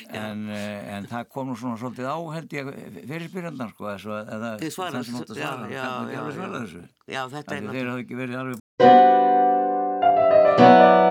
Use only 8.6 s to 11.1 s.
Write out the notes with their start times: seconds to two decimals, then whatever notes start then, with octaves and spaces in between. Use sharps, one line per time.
8.80 G3 B3 D4 F#4 B4 C5
10.02 F5
10.16 E5
10.31 D#5
10.45 D5
10.58 F#3 B3 E4 C#5
10.80 D5